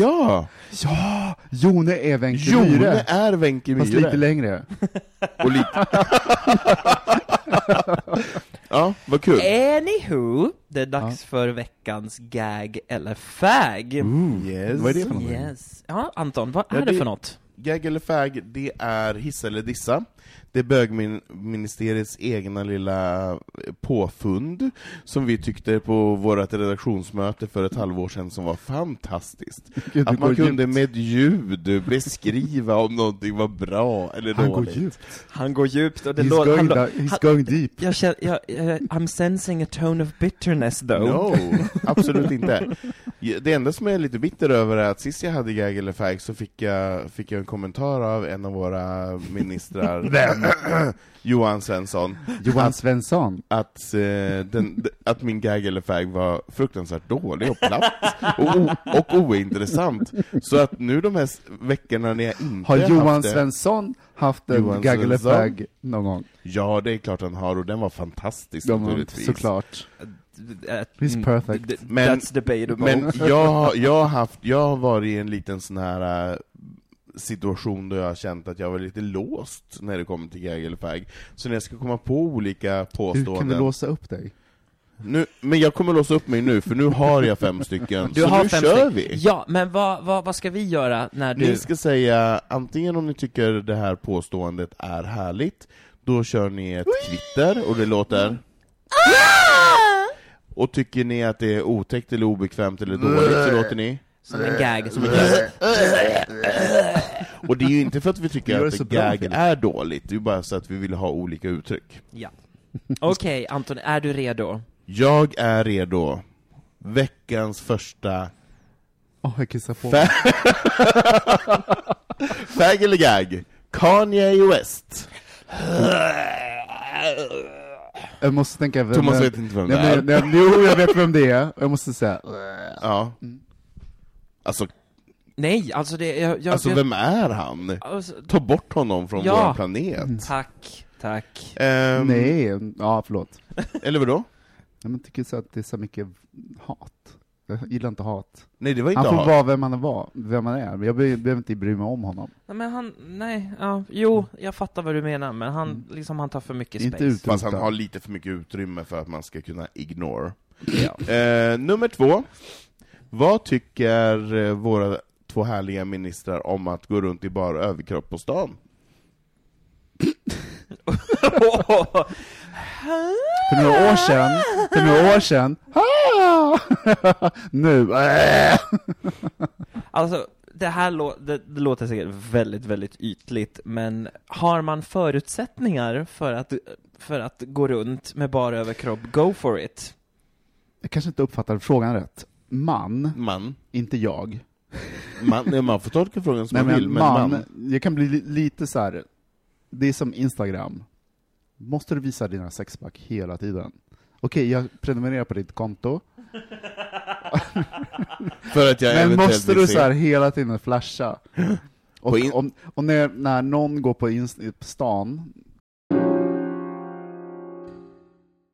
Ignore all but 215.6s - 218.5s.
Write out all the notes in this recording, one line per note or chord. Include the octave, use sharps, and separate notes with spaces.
F3 C#4 D#4 F#4 G4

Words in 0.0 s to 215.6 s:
Ja! Ja! Jone är Wenche Jone Myhre. är Wenche Fast lite Myhre. längre. Och lite... ja, vad kul. Anywho, det är dags för veckans gag eller fag. Yes. Vad är det för någonting? Yes. Ja, Anton, vad är Ja, det det- för något? Gag eller fag, det är hissa eller dissa. Det är bögministeriets egna lilla eh, påfund, som vi tyckte på vårt redaktionsmöte för ett halvår sedan som var fantastiskt. Gud, Att man går kunde djupt. med ljud beskriva om någonting var bra eller Han går dåligt. djupt. Han går djupt och det He's, låter... going, han- he's han- going deep. Jag känner, jag, jag, I'm sensing a tone of bitterness though. No, absolut inte. Det enda som jag är lite bitter över är att sist jag hade gag eller fag så fick jag, fick jag en kommentar av en av våra ministrar, Johan Svensson, Johan att, Svensson. att, eh, den, att min gag eller fag var fruktansvärt dålig och platt och, o, och ointressant. Så att nu de här veckorna när jag inte Har Johan haft det, Svensson haft en Johan gag eller fag någon gång? Ja, det är klart han har och den var fantastisk De, naturligtvis. såklart. He's mm, perfect. Men- That's debatable. Men jag, har- jag, har haft, jag har varit i en liten sån här äh, situation då jag har känt att jag var lite låst när det kommer till gag eller fag. Så när jag ska komma på olika Hur påståenden... kan du låsa upp dig? nu, men jag kommer låsa upp mig nu, för nu har jag fem stycken. du så har nu fem kör stycken. vi! Ja, men vad, vad, vad ska vi göra när du... Ni ska säga antingen om ni tycker det här påståendet är härligt, då kör ni ett kvitter och det låter... Och tycker ni att det är otäckt eller obekvämt eller dåligt så låter ni... Som en gag. Som en Och det är ju inte för att vi tycker att så bra, gag är dåligt, det är bara så att vi vill ha olika uttryck. Ja. Okej, Anton, är du redo? Jag är redo. Veckans första Åh, jag kissar på Fa- Fag eller gag? Kanye West. Jag måste tänka vem Thomas vet inte vem det Nej, är. men- nej, Jo, jag vet vem det är. Jag måste säga... Ja. Mm. Alltså, Nej, alltså det... Jag, jag, alltså jag, vem är han? alltså, Ta bort honom från Ja. vår planet. Tack, tack. Ehm, Nej, ja förlåt. Eller vadå? Jag men, tycker så att det är så mycket hat. Jag gillar inte hat. Nej, det var inte Han får hat. vara vem han, var, vem han är. Jag be- behöver inte bry mig om honom. Nej, men han, nej, ja, jo, jag fattar vad du menar, men han, liksom, han tar för mycket Inte space. ut- Fast han har lite för mycket utrymme för att man ska kunna ignore. Ja. Eh, nummer två. Vad tycker eh, våra två härliga ministrar om att gå runt i bara överkropp på stan? För några år sedan, för några år sedan, nu! Alltså, det här lå det, det låter säkert väldigt, väldigt ytligt, men har man förutsättningar för att, för att gå runt med bara överkropp, go for it. jag kanske inte uppfattar frågan rätt. Man, Man. inte jag. Man, man får tolka frågan som Nej man vill, men man, man. jag kan bli li- lite så här. det är som Instagram. Måste du visa dina sexpack hela tiden? Okej, jag prenumererar på ditt konto, För att jag men måste du så här hela tiden flasha? Och, om, och när, när någon går på, inst- på stan,